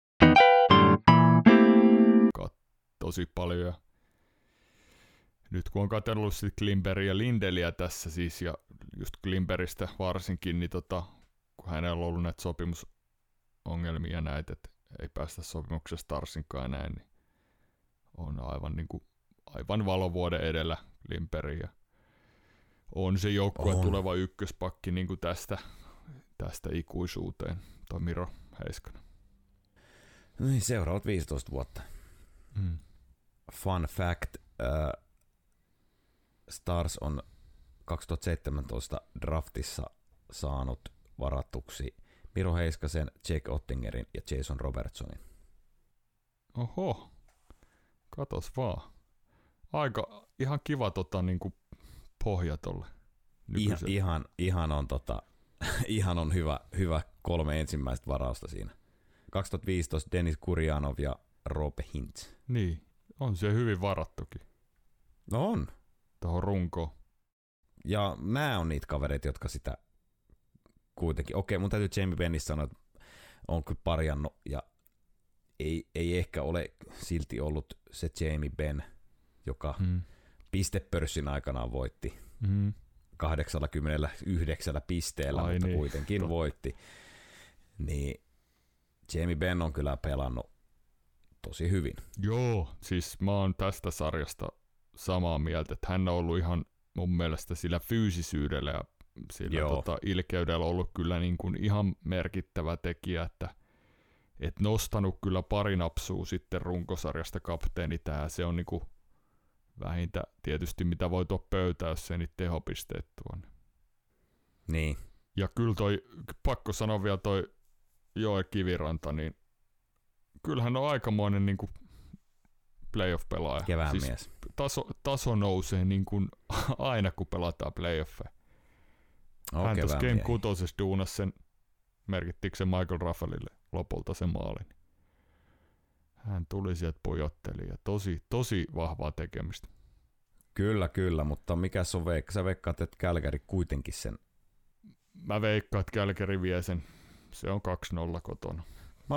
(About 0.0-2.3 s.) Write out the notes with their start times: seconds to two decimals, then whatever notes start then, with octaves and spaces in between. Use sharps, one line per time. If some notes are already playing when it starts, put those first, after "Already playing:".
0.22 E2 D#3 B3 D#4
0.36 B4 F5 G5
0.70 F#2 A2 D3 G3 C6
1.08 A#2 E3 B5
1.46 A3 A#3 C4 E4 G4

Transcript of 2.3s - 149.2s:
kanssa tosi paljon. Ja nyt kun on katsellut sit Klimberia ja Lindeliä tässä siis, ja just Klimberistä varsinkin, niin tota, kun hänellä on ollut näitä sopimusongelmia ja näitä, että ei päästä sopimuksesta Starsinkaan ja näin, niin on aivan, niinku, aivan valovuoden edellä Klimberi. Ja on se joukkue tuleva ykköspakki niinku tästä, tästä ikuisuuteen, toi Miro Heiskanen. Niin, seuraavat 15 vuotta. Mm. Fun fact, äh, Stars on 2017 draftissa saanut varatuksi Miro Heiskasen, Jake Ottingerin ja Jason Robertsonin. Oho, katos vaan. Aika ihan kiva tota, niinku pohja tolle. Ihan, ihan, ihan, on, tota, ihan on hyvä, hyvä kolme ensimmäistä varausta siinä. 2015 Denis Kurjanov ja Robe Hintz. Niin, on se hyvin varattukin No on. Tuohon runkoon. Ja nämä on niitä kavereita, jotka sitä kuitenkin, okei, mun täytyy Jamie Bennis sanoa, että on kyllä parjannut ja ei, ei ehkä ole silti ollut se Jamie Ben, joka Mm. pistepörssin aikanaan voitti Mm. 89 pisteellä, Ai mutta niin, kuitenkin totta. voitti. Niin Jamie Ben on kyllä pelannut tosi hyvin. Joo, siis mä oon tästä sarjasta samaa mieltä, että hän on ollut ihan mun mielestä sillä fyysisyydellä ja sillä Joo. tota, ilkeydellä ollut kyllä niin kuin ihan merkittävä tekijä, että et nostanut kyllä pari napsua sitten runkosarjasta kapteeni tää, se on niinku vähintä tietysti mitä voi tuo pöytää, jos se niitä tehopisteet tuon. Niin, Ja kyllä toi, pakko sanoa vielä toi Joe Kiviranta, niin kyllähän on aikamoinen niin kuin playoff-pelaaja. kevään siis mies. taso, taso nousee niin kuin aina, kun pelataan playoffeja. On Hän tuossa Game miehiä. 6 duunas sen, merkittikö se Michael Raffelille lopulta se maali. niin Hän tuli sieltä pojotteli ja tosi, tosi vahvaa tekemistä. Kyllä, kyllä, mutta mikä on veikka? Sä veikkaat, että Kälkäri kuitenkin sen. Mä veikkaan, että Kälkäri vie sen. Se on 2-0 kotona. Mä